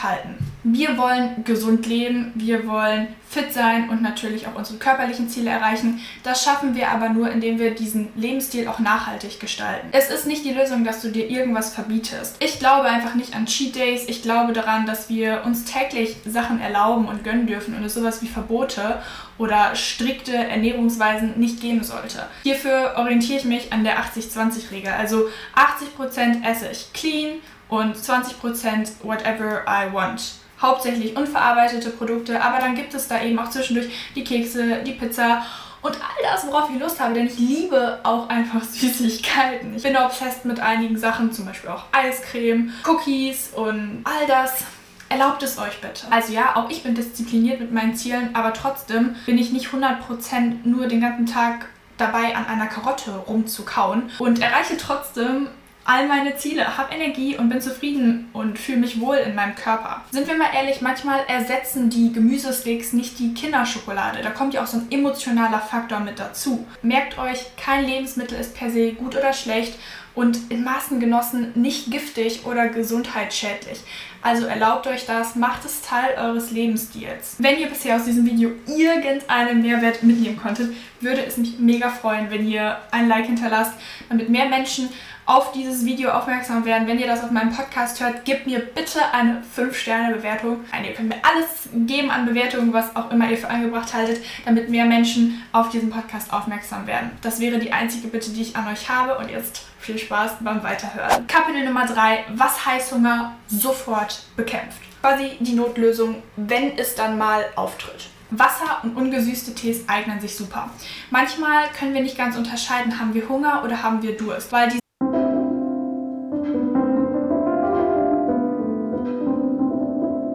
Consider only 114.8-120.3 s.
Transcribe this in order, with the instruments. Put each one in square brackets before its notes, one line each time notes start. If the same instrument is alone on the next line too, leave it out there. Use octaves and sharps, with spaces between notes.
[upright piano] C4
E4
D4
E4
F4
D4
B3
C4
C4
D4
E4
F4
G4
F4
E4
D4
D4
B3
A3
B3
D4
C4
C4
E4
D4
E4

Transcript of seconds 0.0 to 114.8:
halten. Wir wollen gesund leben, wir wollen fit sein und natürlich auch unsere körperlichen Ziele erreichen. Das schaffen wir aber nur, indem wir diesen Lebensstil auch nachhaltig gestalten. Es ist nicht die Lösung, dass du dir irgendwas verbietest. Ich glaube einfach nicht an Cheat Days. Ich glaube daran, dass wir uns täglich Sachen erlauben und gönnen dürfen und es sowas wie Verbote oder strikte Ernährungsweisen nicht geben sollte. Hierfür orientiere ich mich an der 80-20-Regel. Also 80% esse ich clean und 20% whatever I want hauptsächlich unverarbeitete Produkte, aber dann gibt es da eben auch zwischendurch die Kekse, die Pizza und all das, worauf ich Lust habe, denn ich liebe auch einfach Süßigkeiten. Ich bin obsessed mit einigen Sachen, zum Beispiel auch Eiscreme, Cookies und all das. Erlaubt es euch bitte. Also ja, auch ich bin diszipliniert mit meinen Zielen, aber trotzdem bin ich nicht 100% nur den ganzen Tag dabei, an einer Karotte rumzukauen und erreiche trotzdem all meine Ziele, habe Energie und bin zufrieden und fühle mich wohl in meinem Körper. Sind wir mal ehrlich, manchmal ersetzen die Gemüsesticks nicht die Kinderschokolade. Da kommt ja auch so ein emotionaler Faktor mit dazu. Merkt euch, kein Lebensmittel ist per se gut oder schlecht und in Maßen genossen nicht giftig oder gesundheitsschädlich. Also erlaubt euch das, macht es Teil eures Lebensstils. Wenn ihr bisher aus diesem Video irgendeinen Mehrwert mitnehmen konntet, würde es mich mega freuen, wenn ihr ein Like hinterlasst, damit mehr Menschen auf dieses Video aufmerksam werden. Wenn ihr das auf meinem Podcast hört, gebt mir bitte eine 5-Sterne-Bewertung. Ihr könnt mir alles geben an Bewertungen, was auch immer ihr für angebracht haltet, damit mehr Menschen auf diesen Podcast aufmerksam werden. Das wäre die einzige Bitte, die ich an euch habe. Und jetzt viel Spaß beim Weiterhören. Kapitel Nummer 3. Was Heißhunger sofort bekämpft. Quasi die Notlösung, wenn es dann mal auftritt. Wasser und ungesüßte Tees eignen sich super. Manchmal können wir nicht ganz unterscheiden, haben wir Hunger oder haben wir Durst, weil die